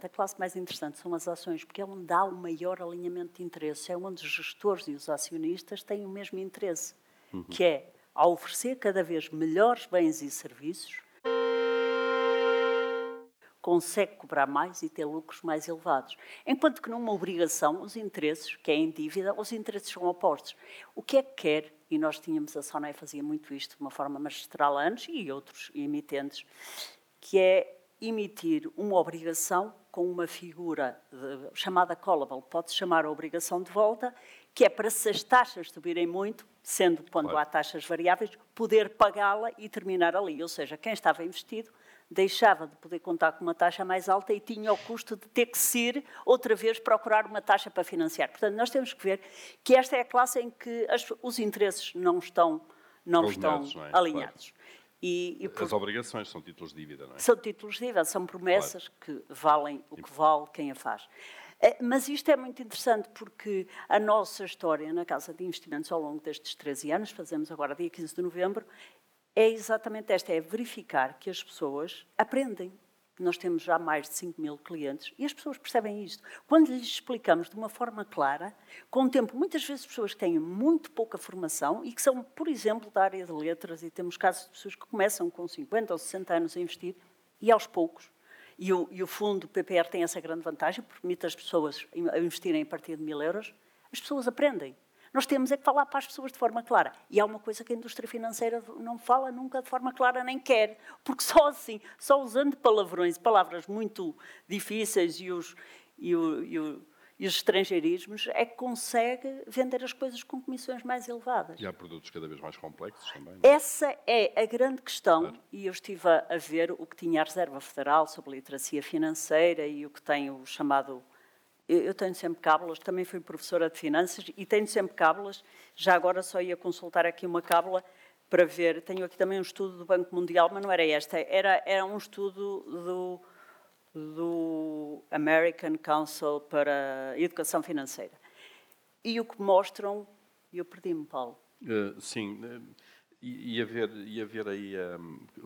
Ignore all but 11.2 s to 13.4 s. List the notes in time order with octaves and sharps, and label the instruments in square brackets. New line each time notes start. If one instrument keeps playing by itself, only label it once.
[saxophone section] C4 A#4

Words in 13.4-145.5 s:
consegue cobrar mais e ter lucros mais elevados. Enquanto que numa obrigação, os interesses, que é em dívida, os interesses são opostos. O que é que quer, e nós tínhamos, a Sonai fazia muito isto de uma forma magistral antes, e outros emitentes, que é emitir uma obrigação com uma figura de, chamada callable, pode-se chamar a obrigação de volta, que é para se as taxas subirem muito, sendo quando claro. há taxas variáveis, poder pagá-la e terminar ali. Ou seja, quem estava investido deixava de poder contar com uma taxa mais alta e tinha o custo de ter que ir outra vez procurar uma taxa para financiar. Portanto, nós temos que ver que esta é a classe em que as, os interesses não estão, não estão não é? alinhados. Claro. E, e por... As obrigações são títulos de dívida, não é? São títulos de dívida, são promessas claro. que valem o que vale quem a faz. Eh, mas isto é muito interessante porque a nossa história na Casa de Investimentos ao longo destes 13 anos, fazemos agora dia 15 de novembro, é exatamente esta, é verificar que as pessoas aprendem. Nós temos já mais de 5 mil clientes e as pessoas percebem isto. Quando lhes explicamos de uma forma clara, com o tempo, muitas vezes pessoas que têm muito pouca formação e que são, por exemplo, da área de letras, e temos casos de pessoas que começam com 50 ou 60 anos a investir e aos poucos, e o, e o fundo PPR tem essa grande vantagem, permite as pessoas investirem a partir de mil euros, as pessoas aprendem. Nós temos é que falar para as pessoas de forma clara. E há uma coisa que a indústria financeira não fala nunca de forma clara, nem quer. Porque só assim, só usando palavrões, palavras muito difíceis e os, e o, e o, e os estrangeirismos, é que consegue vender as coisas com comissões mais elevadas. E há produtos cada vez mais complexos também. Não? É? Essa é a grande questão, claro. e eu estive a ver o que tinha a Reserva Federal sobre literacia financeira e o que tem o chamado eu tenho sempre cábulas, também fui professora de finanças e tenho sempre cábulas. Já agora só ia consultar aqui uma cábula para ver. Tenho aqui também um estudo do Banco Mundial, mas não era esta, era, era um estudo do, do American Council para Educação Financeira. E o que mostram, eu perdi-me, Paulo. Uh, sim, uh, ia, ver, ia ver aí um,